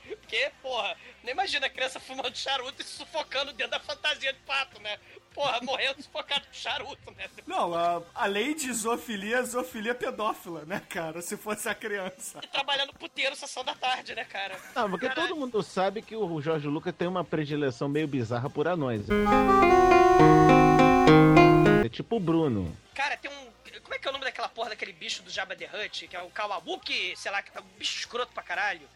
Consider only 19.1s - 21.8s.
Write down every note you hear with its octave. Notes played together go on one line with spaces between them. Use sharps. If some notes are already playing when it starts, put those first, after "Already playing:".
Already playing: G#3
G#4
C4
G4
F4
F#4
F4
D#3
C4
C4
D#3
F4
G#3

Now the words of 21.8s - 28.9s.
É tipo o Bruno. Cara, tem um. Como é que é o nome daquela porra daquele bicho do Jabba the Hutt? Que é o Kawabuki, sei lá, que tá um bicho escroto pra caralho.